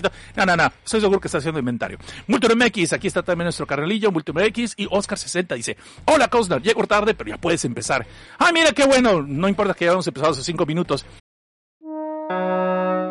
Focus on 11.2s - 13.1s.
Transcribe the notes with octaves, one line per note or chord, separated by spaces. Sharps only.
D#4
F#3